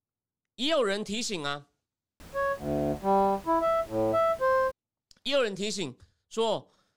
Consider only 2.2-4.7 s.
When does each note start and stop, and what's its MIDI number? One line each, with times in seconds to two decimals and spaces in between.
2.35 2.52 73
2.56 2.92 38
3.03 3.34 55
3.46 3.58 64
3.61 3.80 76
3.87 4.11 45
4.13 4.32 76
4.41 4.67 72